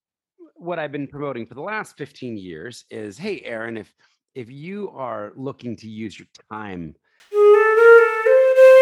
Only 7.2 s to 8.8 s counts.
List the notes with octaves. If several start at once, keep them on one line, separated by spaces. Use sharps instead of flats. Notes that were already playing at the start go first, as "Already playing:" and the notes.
G#4
A4
A#4
A4
C5
C5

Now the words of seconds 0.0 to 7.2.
What I've been promoting for the last 15 years is hey, Aaron, if if you are looking to use your time